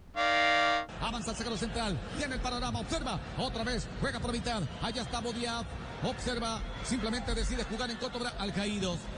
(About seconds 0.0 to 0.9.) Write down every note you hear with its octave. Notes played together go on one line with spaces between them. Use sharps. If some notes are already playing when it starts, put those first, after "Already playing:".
D#3 D5 F5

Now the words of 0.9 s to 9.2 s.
Avanza al sacro central. Tiene el panorama. Observa. Otra vez. Juega por mitad. Allá está Budias. Observa. Simplemente decide jugar en contra al Caídos.